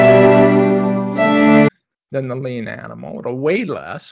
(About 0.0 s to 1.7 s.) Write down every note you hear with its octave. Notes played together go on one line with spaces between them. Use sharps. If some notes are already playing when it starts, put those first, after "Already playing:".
Already playing: B2 G3 D4 E5
D3 A3 D4 E5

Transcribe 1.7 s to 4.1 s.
than the lean animal. It'll weigh less,